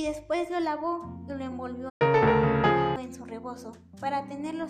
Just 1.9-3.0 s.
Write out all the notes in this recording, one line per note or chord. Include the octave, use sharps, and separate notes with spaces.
C#3 A#4
A4
D2
A#4
C#3
F3 G#4